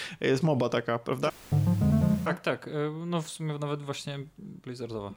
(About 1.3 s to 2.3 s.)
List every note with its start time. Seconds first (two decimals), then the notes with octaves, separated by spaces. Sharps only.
1.52 G#2 D3
1.67 F3
1.81 F2 D3 G#3
1.92 A3
2.01 F3 G#3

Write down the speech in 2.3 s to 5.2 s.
Tak, tak. e, No w sumie nawet właśnie Blizzardowa.